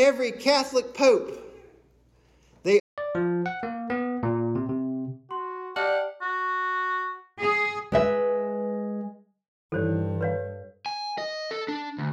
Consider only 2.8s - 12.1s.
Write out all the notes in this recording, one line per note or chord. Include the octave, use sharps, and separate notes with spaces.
D5
F3
F#5
A#3
B3
A#2
C3
C3
F#4 C6
G4 D5 D#5 F#5 A5 F6
F#4
G#4
G#3 B4 E5
G2 D#3 E3 A4 C5 C#5
B4 C#5 F5
G#5
D#5
A4
D4
D2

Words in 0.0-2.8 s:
every Catholic Pope, they